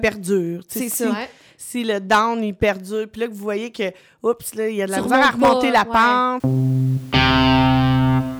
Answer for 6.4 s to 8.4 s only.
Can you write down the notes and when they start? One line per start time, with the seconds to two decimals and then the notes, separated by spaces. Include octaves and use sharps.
6.44 C3
7.14 D1 C3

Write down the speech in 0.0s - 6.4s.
perdure, si, ça. Si le down il perdure, puis là que vous voyez que oups là, il y a de la misère à remonter pas, la ouais.